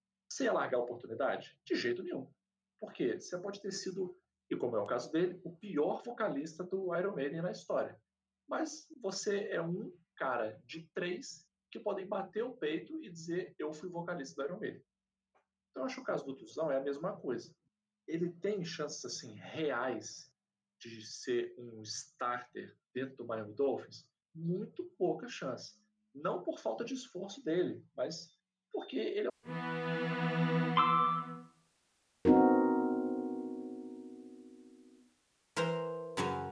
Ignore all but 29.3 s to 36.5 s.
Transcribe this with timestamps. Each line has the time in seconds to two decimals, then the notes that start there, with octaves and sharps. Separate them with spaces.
29.48 E3 B3
30.77 C6 D6 E6
32.25 B3 C4 D#4 F#4 A#4
35.56 E3 A#4 C5 A#5
36.17 F#2 C#3 F#3 C#4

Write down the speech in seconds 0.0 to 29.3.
Você ia largar a oportunidade? De jeito nenhum. Porque você pode ter sido, e como é o caso dele, o pior vocalista do Iron Maiden na história. Mas você é um cara de três que podem bater o peito e dizer eu fui vocalista do Iron Maiden. Então eu acho que o caso do Tuzão é a mesma coisa. Ele tem chances assim reais de ser um starter dentro do Miami Dolphins? Muito pouca chance. Não por falta de esforço dele, mas porque ele é